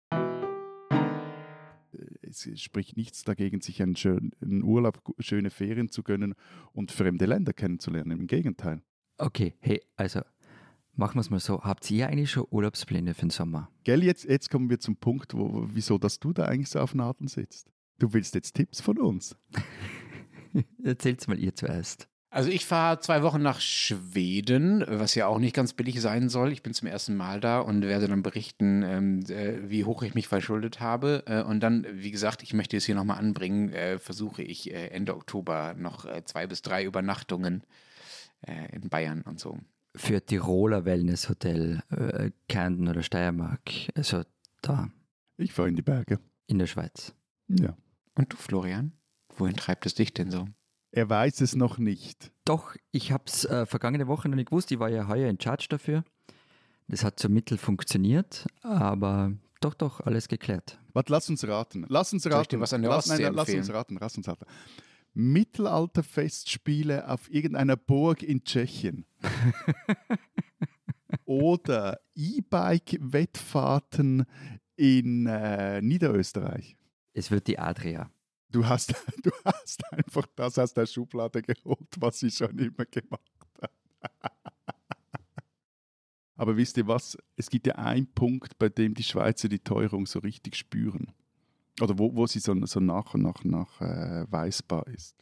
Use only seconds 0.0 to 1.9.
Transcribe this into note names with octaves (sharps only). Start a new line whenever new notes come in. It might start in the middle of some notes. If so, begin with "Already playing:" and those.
B2 E3
G4
D3 D#3 B3 A#5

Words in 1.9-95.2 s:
es spricht nichts dagegen, sich einen schönen Urlaub, schöne Ferien zu gönnen und fremde Länder kennenzulernen. Im Gegenteil. Okay, hey, also machen wir es mal so. Habt ihr eigentlich schon Urlaubspläne für den Sommer? Gell, jetzt, jetzt kommen wir zum Punkt, wo, wieso dass du da eigentlich so auf Nadeln sitzt. Du willst jetzt Tipps von uns. Erzählt's mal ihr zuerst. Also ich fahre zwei Wochen nach Schweden, was ja auch nicht ganz billig sein soll. Ich bin zum ersten Mal da und werde dann berichten, ähm, äh, wie hoch ich mich verschuldet habe. Äh, und dann, wie gesagt, ich möchte es hier nochmal anbringen, äh, versuche ich äh, Ende Oktober noch äh, zwei bis drei Übernachtungen äh, in Bayern und so. Für Tiroler Wellnesshotel, äh, Kärnten oder Steiermark, also da Ich fahre in die Berge. in der Schweiz. Ja. Und du, Florian? Wohin treibt es dich denn so? Er weiß es noch nicht. Doch, ich habe es äh, vergangene Woche noch nicht gewusst. Ich war ja heuer in Charge dafür. Das hat zum Mittel funktioniert, aber doch, doch, alles geklärt. Warte, lass uns raten. Lass uns raten. Soll ich dir was an der lass, Ostsee nein, lass uns raten. Lass uns raten. Mittelalterfestspiele auf irgendeiner Burg in Tschechien. Oder E-Bike-Wettfahrten in äh, Niederösterreich. Es wird die Adria. Du hast, du hast einfach das aus der Schublade geholt, was sie schon immer gemacht hat. Aber wisst ihr was? Es gibt ja einen Punkt, bei dem die Schweizer die Teuerung so richtig spüren. Oder wo, wo sie so, so nach und nach, nach äh, weisbar ist.